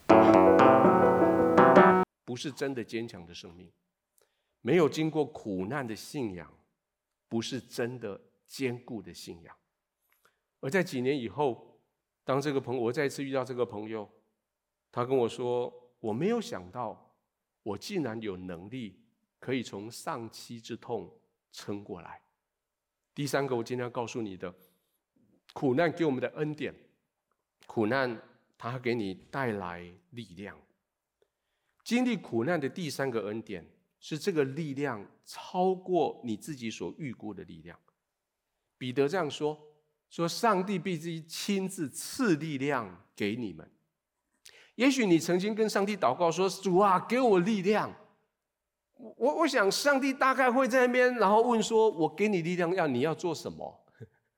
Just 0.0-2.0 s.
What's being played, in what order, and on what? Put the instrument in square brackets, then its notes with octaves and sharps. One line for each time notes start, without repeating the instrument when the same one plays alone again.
[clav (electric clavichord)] F#2 A2 [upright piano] E4
[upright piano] E4
[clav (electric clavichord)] F#2
[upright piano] B4
[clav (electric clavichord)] A2 C3
[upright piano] E4
F#3
B4
E4
B3
[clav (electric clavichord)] C3 E3 [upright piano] F#3
[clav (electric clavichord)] E3 G3 [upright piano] F#3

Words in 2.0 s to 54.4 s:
不是真的坚强的生命。没有经过苦难的信仰，不是真的坚固的信仰。而在几年以后，当这个朋友，我再次遇到这个朋友，他跟我说：“我没有想到，我竟然有能力可以从丧妻之痛撑过来。”第三个，我今天要告诉你的，苦难给我们的恩典，苦难它给你带来力量。经历苦难的第三个恩典。是这个力量超过你自己所预估的力量。彼得这样说：“说上帝必须亲自赐力量给你们。也许你曾经跟上帝祷告说：‘主啊，给我力量。’我我想上帝大概会在那边，然后问说：‘我给你力量，要你要做什么？’